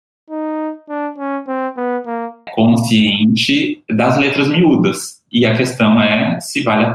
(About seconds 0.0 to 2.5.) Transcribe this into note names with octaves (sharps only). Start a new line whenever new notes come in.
D#4
D4
C#4
C4
B3
A#3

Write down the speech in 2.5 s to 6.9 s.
consciente das letras miúdas. E a questão é se vale a